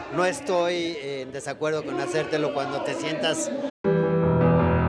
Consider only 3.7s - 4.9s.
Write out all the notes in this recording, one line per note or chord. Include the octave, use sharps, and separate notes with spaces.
E3 G3
E3
E1
E2
E1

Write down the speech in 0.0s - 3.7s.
no estoy en desacuerdo con hacértelo cuando te sientas